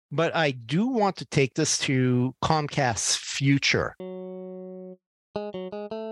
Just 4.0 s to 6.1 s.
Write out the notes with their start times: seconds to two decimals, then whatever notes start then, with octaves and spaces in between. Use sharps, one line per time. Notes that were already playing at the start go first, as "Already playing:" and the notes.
Already playing: F#3
5.36 G#3
5.54 F#3
5.72 G#3
5.91 A3